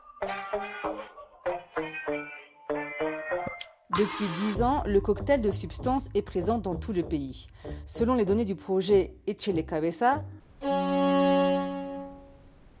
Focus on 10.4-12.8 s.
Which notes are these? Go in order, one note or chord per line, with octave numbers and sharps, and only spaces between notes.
F#3 C#4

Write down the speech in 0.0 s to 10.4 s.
Depuis 10 ans, le cocktail de substances est présent dans tout le pays. Selon les données du projet Echele Cabeza,